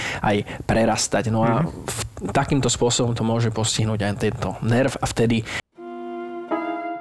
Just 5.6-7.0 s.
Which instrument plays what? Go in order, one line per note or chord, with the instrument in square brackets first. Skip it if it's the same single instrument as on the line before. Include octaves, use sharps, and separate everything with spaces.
[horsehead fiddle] B3 F4
[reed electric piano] D#4 E4 G#4 [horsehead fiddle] F5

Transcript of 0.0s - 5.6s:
aj prerastať. No a mhm. v, takýmto spôsobom to môže postihnúť aj tento nerv a vtedy